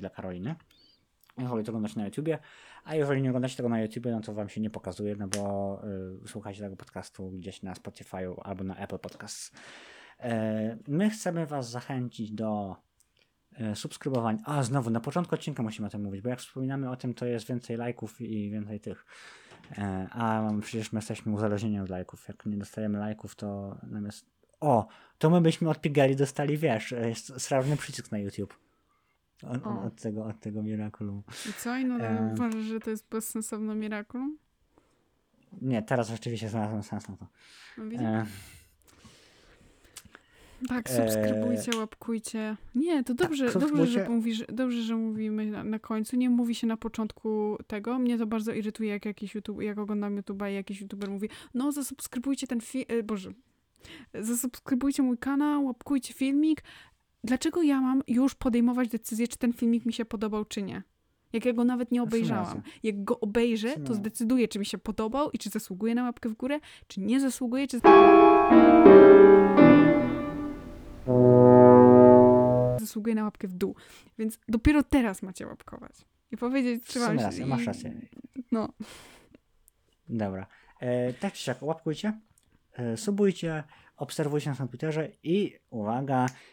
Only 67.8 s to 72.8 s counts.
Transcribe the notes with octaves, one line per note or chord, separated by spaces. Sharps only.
E4 F4 G4 G#4 G#5 C#6
A#3 D#4 E4
G3 C#4 D#4 G#4
B2 E3 D4
G#2 B2